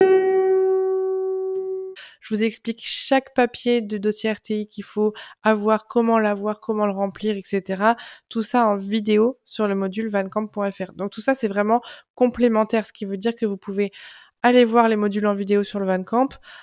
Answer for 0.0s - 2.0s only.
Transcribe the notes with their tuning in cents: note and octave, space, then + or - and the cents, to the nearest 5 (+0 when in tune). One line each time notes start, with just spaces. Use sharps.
F#4 +40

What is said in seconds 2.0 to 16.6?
Je vous explique chaque papier de dossier RTI qu'il faut avoir, comment l'avoir, comment le remplir, etc. Tout ça en vidéo sur le module vancamp.fr. Donc tout ça c'est vraiment complémentaire, ce qui veut dire que vous pouvez aller voir les modules en vidéo sur le Vancamp,